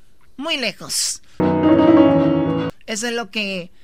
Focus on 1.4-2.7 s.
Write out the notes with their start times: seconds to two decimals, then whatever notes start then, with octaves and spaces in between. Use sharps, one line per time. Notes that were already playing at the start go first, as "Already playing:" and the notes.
Already playing: F#2 D#3 B3
1.63 D#4
1.68 A2 E3 C#4
1.78 D#4
1.87 E4
1.97 C#4
2.07 E2 D#3
2.45 A2 E3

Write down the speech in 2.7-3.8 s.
Eso es lo que